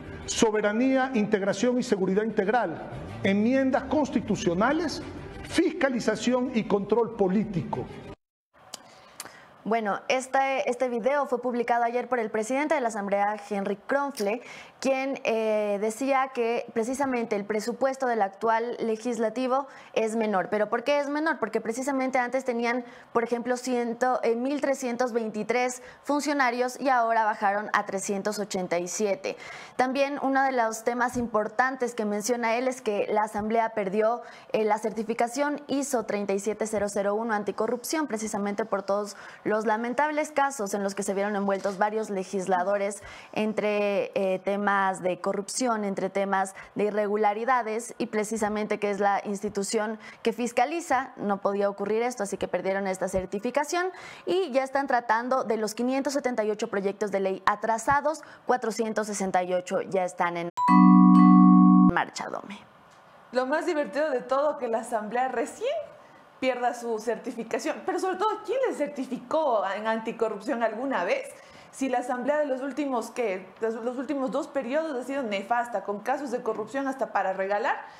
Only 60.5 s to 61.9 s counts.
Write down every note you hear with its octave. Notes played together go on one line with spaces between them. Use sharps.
B5
F#3 B3 D4 C#6
F#3 B3 D4 C#6